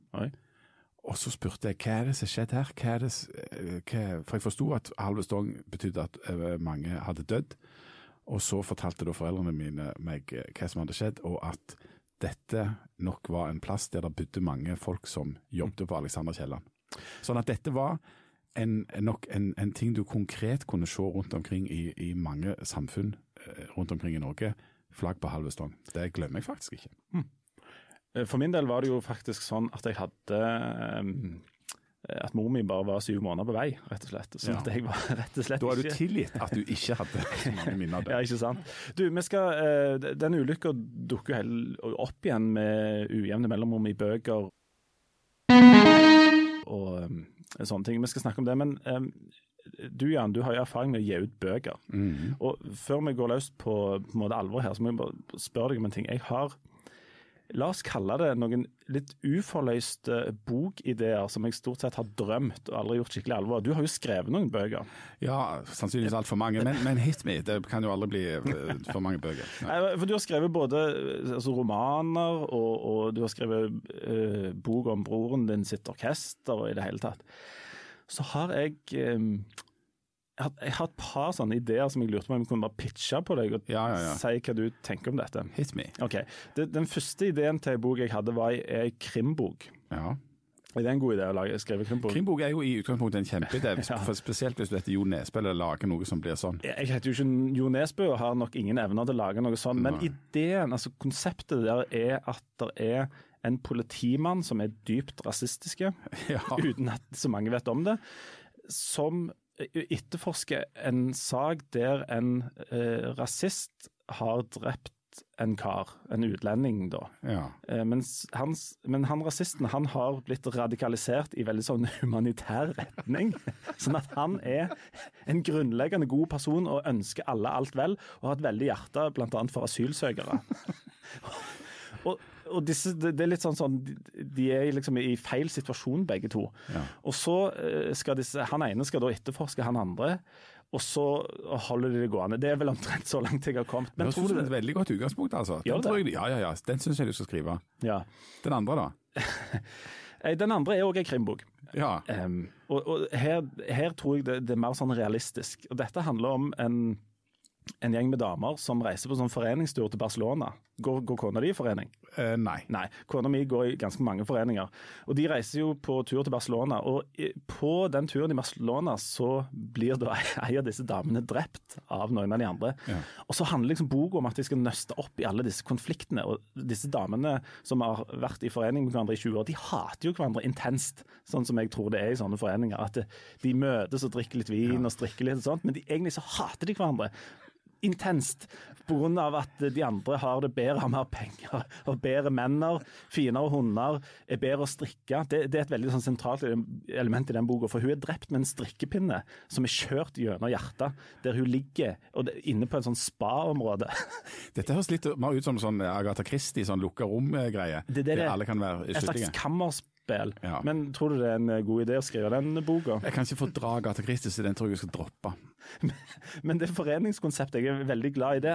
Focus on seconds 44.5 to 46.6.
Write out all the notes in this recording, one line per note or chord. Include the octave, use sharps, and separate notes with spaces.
B3
B3
G#3
D#4
D#4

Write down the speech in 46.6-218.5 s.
og um, sånne ting. Vi skal snakke om det. Men um, du Jan, du har jo erfaring med å gi ut bøker. Og før vi går løs på, på alvor her, så må jeg bare spørre deg om en ting. Jeg har La oss kalle det noen litt uforløste bokideer som jeg stort sett har drømt og aldri gjort skikkelig alvor. Du har jo skrevet noen bøker. Ja, sannsynligvis altfor mange, men, men hit me. Det kan jo aldri bli eh, for mange bøker. Nei. For Du har skrevet både eh, altså, romaner, og, og du har skrevet uh, bok om broren din sitt orkester, og i det hele tatt. Så har jeg eh, jeg har, et par sånne ideer som jeg lurte på om jeg kunne bare pitche på deg, og Ja, ja, ja. si hva du tenker om dette. Hit me. Ok, det, Den første ideen til en bok jeg hadde, var ei krimbok. Ja. Er det en god idé å lage, skrive krimbok? Krimbok er jo i utgangspunktet en kjempeidé, Ja. spesielt hvis du heter Jo Nesbø eller lager noe som blir sånn. Jeg heter jo ikke Jo Nesbø og har nok ingen evner til å lage noe sånn, men ideen, altså konseptet der er at det er en politimann som er dypt rasistiske, Ja. uten at så mange vet om det, som etterforsker en sak der en eh, rasist har drept en kar, en utlending da. Ja. Eh, mens hans, men han rasisten han har blitt radikalisert i veldig sånn humanitær retning. Sånn at han er en grunnleggende god person og ønsker alle alt vel, og har et veldig hjerte bl.a. for asylsøkere. Og, og disse, det, det er litt sånn sånn, de, er liksom i feil situasjon begge to. Ja. Og så eh, skal disse, Han ene skal da etterforske han andre, og så holder de det gående. Det er vel omtrent så langt jeg har kommet. Men høres ut du som et veldig godt utgangspunkt, altså. Den, det? tror jeg, ja, ja, ja. Den syns jeg du skal skrive. Ja. Den andre, da? Den andre er òg en krimbok. Ja. Um, og og her, her tror jeg det, det er mer sånn realistisk. Og Dette handler om en, en gjeng med damer som reiser på sånn foreningstur til Barcelona. Går, går kona di i forening? Eh, nei. Nei, kona mi går i ganske mange foreninger. Og De reiser jo på tur til Barcelona, og på den turen i Barcelona så blir da ei av disse damene drept av noen av de andre. Ja. Og så handler liksom boka om at de skal nøste opp i alle disse konfliktene. Og disse damene som har vært i forening med hverandre i 20 år, de hater jo hverandre intenst. Sånn som jeg tror det er i sånne foreninger. At de møtes og drikker litt vin og strikker litt og sånt, men de, egentlig så hater de hverandre intenst pga. at de andre har det bedre, har mer penger, har bedre menner, finere hunder, er bedre å strikke. Det, det er et veldig sånn sentralt element i den boka. For hun er drept med en strikkepinne som er kjørt gjennom hjertet, der hun ligger og det, inne på en sånn spa-område. Dette høres litt mer ut som sånn Agatha Christie, sånn lukka rom-greie. Det- det er Der alle kan være Et slags skyldige. Kammerspill. Ja. Men tror du det er en eh, god idé å skrive den boka? Jeg kan ikke fordra Gata Christie, så den tror jeg jeg skal droppe. Men det foreningskonseptet, jeg er veldig glad i det.